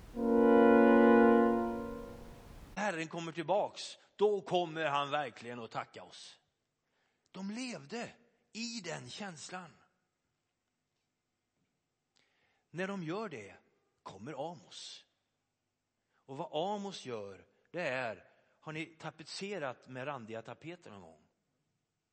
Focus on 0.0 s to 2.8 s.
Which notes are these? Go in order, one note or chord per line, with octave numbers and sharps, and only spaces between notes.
A#3 C#4 F4 A#4 B4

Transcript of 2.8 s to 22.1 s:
Herren kommer tillbaks, då kommer han verkligen att tacka oss. De levde i den känslan. När de gör det kommer Amos. Och vad Amos gör, det är, har ni tapetserat med randiga tapeter någon gång?